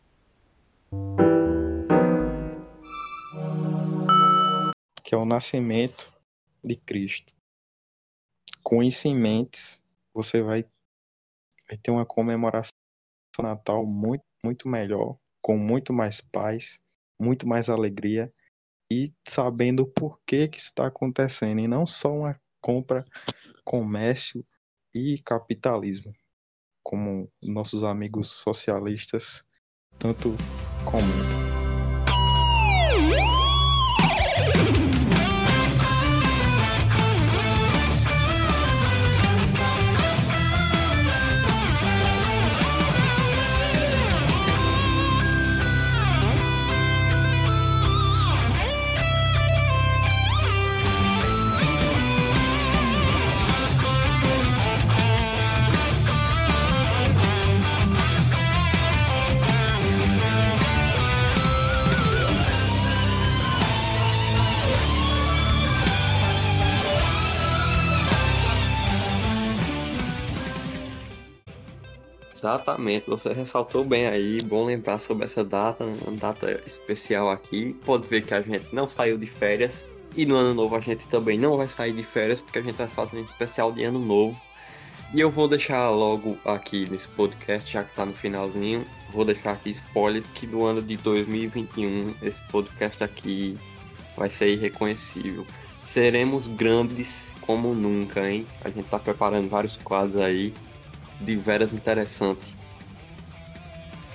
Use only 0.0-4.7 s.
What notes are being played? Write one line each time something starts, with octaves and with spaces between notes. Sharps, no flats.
G2
E3 G3
D#2
D#3 F3 F#3 B3
G#1
D6 E6
D#3 F#3
E6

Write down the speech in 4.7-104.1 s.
que é o nascimento de Cristo. Com isso em mente, você vai, vai ter uma comemoração do Natal muito, muito melhor, com muito mais paz, muito mais alegria e sabendo o porquê que está acontecendo, e não só uma compra, comércio e capitalismo, como nossos amigos socialistas tanto comentam. Exatamente, você ressaltou bem aí, bom lembrar sobre essa data, uma data especial aqui. Pode ver que a gente não saiu de férias e no ano novo a gente também não vai sair de férias porque a gente vai fazer um especial de ano novo. E eu vou deixar logo aqui nesse podcast, já que tá no finalzinho, vou deixar aqui spoilers que no ano de 2021 esse podcast aqui vai ser irreconhecível. Seremos grandes como nunca, hein? A gente tá preparando vários quadros aí de veras interessante.